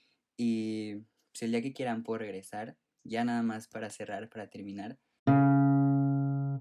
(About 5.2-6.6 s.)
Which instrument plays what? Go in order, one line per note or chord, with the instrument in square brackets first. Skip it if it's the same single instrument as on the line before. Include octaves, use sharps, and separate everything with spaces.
[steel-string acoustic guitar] C#3